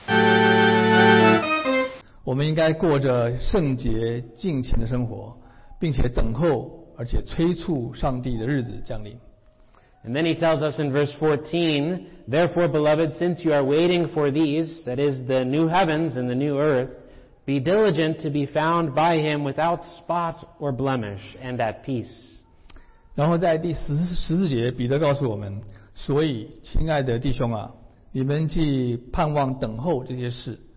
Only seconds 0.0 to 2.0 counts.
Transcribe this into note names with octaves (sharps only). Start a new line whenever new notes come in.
A2 F#3 A3 G4 G5
F#5
G4 G5
E4 E5
D#4 D#5
D#5
C4 C5